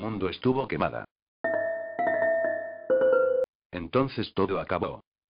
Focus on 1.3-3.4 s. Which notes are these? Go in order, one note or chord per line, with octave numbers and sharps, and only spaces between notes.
E5
D#5
F5
E5
D#5
E5
D#5
C5
C5
B4